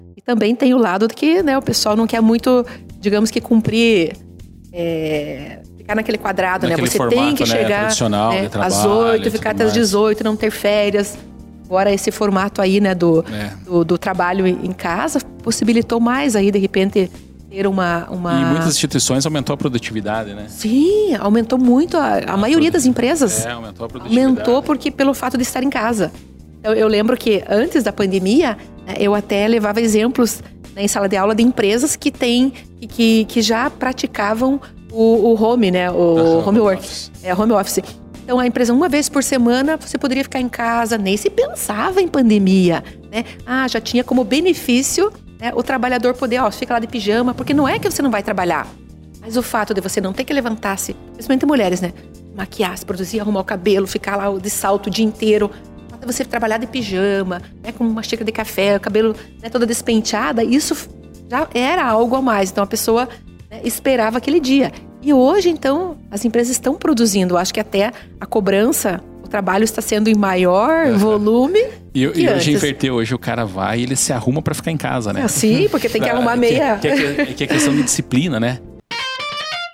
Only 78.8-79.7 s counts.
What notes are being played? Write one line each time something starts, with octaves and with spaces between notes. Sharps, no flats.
A#4
C5
D5
D5
D#5
F5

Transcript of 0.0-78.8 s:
E também tem o lado de que né, o pessoal não quer muito, digamos que cumprir. é, ficar naquele quadrado, Naquele né? Você formato, tem que né, chegar né, às trabalho oito, e ficar até às mais. 18, não ter férias. Agora esse formato aí, né, do, É. do, do trabalho em casa possibilitou mais aí, de repente, ter uma. uma... E muitas instituições aumentou a produtividade, né? Sim, aumentou muito a, a maioria das empresas. É, aumentou a produtividade. Aumentou porque pelo fato de estar em casa. Eu, eu lembro que antes da pandemia, né, eu até levava exemplos né, em sala de aula de empresas que têm que, que, já praticavam o, o home, né? O home home work. office. É, home office. Então a empresa, uma vez por semana, você poderia ficar em casa, nem se pensava em pandemia. Né? Ah, já tinha como benefício né, o trabalhador poder, ó, fica lá de pijama, porque não é que você não vai trabalhar. Mas o fato de você não ter que levantar-se, principalmente mulheres, né? Maquiar, se produzir, arrumar o cabelo, ficar lá de salto o dia inteiro. Você trabalhar de pijama, né, com uma xícara de café, o cabelo né, toda despenteada, isso já era algo a mais. Então a pessoa né, esperava aquele dia. E hoje, então, as empresas estão produzindo. Eu Acho que até a cobrança, o trabalho está sendo em maior volume. E, e hoje inverteu, hoje o cara vai e ele se arruma pra ficar em casa, né? Assim, porque tem que Ah, arrumar meia. Que, que, é- que é questão de disciplina, né?